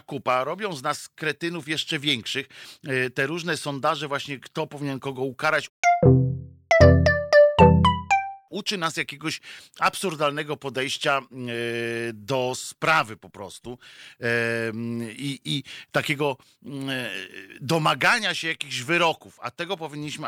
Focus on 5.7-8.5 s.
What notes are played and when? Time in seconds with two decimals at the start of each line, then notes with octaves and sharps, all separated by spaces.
5.84 F5
6.03 F2 C3 E3
6.71 E5
6.81 F2 C3 E3 D5
7.06 D5
7.33 D5
7.59 F2 C3 E3 G3 A5
7.85 B5
8.11 G5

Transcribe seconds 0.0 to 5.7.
kupa. Robią z nas kretynów jeszcze większych. Yy, te różne sondaże właśnie, kto powinien kogo ukarać,